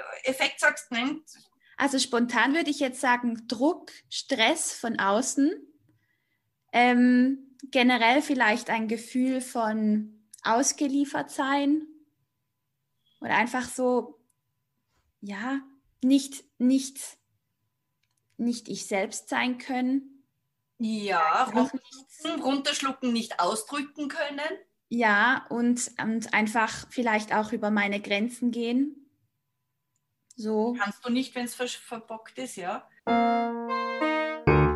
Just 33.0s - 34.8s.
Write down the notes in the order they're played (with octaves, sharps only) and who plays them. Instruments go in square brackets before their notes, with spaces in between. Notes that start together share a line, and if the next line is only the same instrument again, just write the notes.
[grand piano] A#3 [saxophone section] C4 F5
[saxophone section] C5
D#4
[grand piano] D2 [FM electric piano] D3 [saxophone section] D4 A#4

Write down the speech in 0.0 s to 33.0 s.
äh, Effekt sagst, nein. Also spontan würde ich jetzt sagen, Druck, Stress von außen, ähm, generell vielleicht ein Gefühl von ausgeliefert sein oder einfach so, ja, nicht, nicht, nicht ich selbst sein können. Ja, runterschlucken, runterschlucken, nicht ausdrücken können. Ja, und, und einfach vielleicht auch über meine Grenzen gehen. So. Kannst du nicht, wenn es ver verbockt ist, ja.